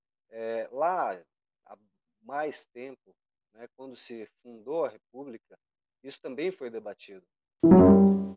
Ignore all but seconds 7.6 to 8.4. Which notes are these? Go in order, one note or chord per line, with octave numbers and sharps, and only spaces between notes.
E3
F#3
F#2
G3